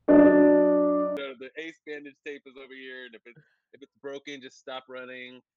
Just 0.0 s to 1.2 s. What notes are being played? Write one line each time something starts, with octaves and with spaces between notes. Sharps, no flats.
F#3 D4 D#5